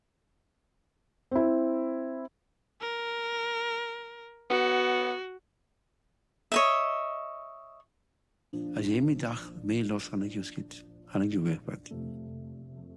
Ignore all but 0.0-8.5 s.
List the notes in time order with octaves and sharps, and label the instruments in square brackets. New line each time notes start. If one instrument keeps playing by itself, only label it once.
[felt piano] C4 E4
[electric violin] A#4
[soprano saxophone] B3 [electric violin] F#4
[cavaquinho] C#5 D#5 E5